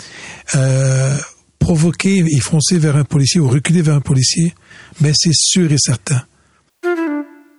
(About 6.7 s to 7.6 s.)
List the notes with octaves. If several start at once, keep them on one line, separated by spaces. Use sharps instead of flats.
F4
E4
D4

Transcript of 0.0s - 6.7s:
euh, provoquer et foncer vers un policier ou reculer vers un policier, mais c'est sûr et certain.